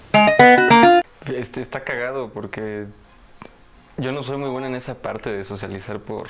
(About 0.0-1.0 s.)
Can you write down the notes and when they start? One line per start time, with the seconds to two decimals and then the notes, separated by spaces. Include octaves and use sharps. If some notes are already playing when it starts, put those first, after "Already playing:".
0.14 G#3
0.27 D#5
0.39 B3
0.58 F#4
0.70 A#3
0.83 F4